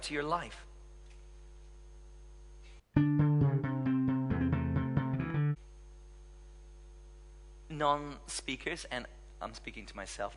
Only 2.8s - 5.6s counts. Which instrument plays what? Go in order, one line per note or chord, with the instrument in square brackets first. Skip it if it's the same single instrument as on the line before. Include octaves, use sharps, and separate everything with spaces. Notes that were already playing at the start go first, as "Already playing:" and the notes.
[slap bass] D3 D4
D3
C3
C3
C3 C4
C3
E2 A3
C4
C3 A3
C3
C3
D3
D2 E3
D3